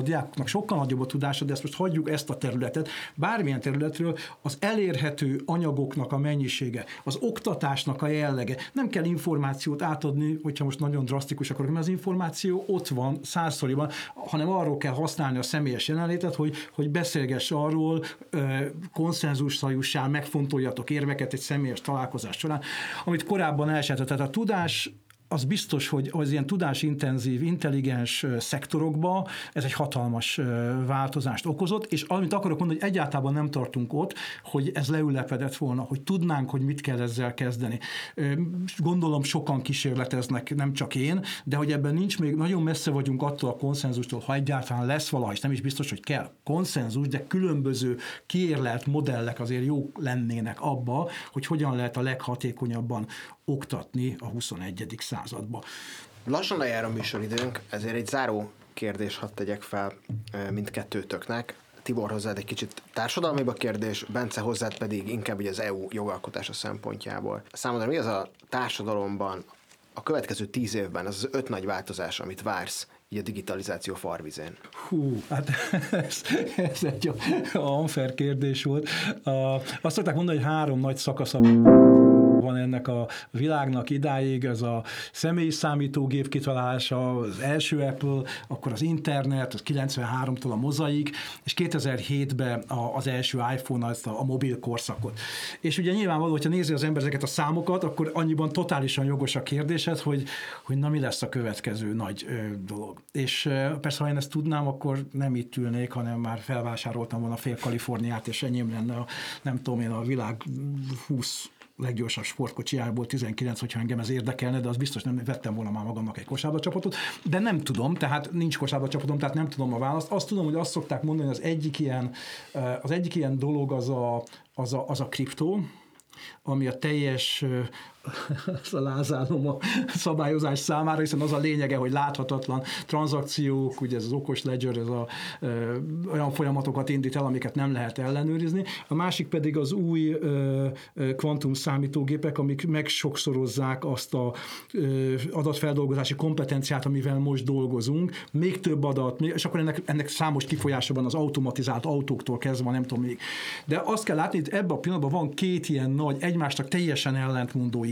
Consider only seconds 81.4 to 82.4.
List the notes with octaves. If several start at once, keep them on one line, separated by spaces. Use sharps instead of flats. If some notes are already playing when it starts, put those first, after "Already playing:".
Already playing: A#2
G3 C4 E4